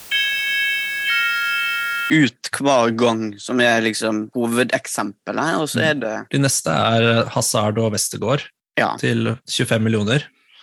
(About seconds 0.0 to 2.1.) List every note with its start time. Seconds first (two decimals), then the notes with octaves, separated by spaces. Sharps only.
0.11 G#6 C#7 E7 G7
1.05 F6 A#6 C#7 E7 G7